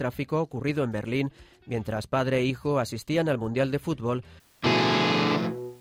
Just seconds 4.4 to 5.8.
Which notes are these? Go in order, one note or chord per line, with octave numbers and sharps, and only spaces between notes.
B2 D3 F3 A3 E4 G#4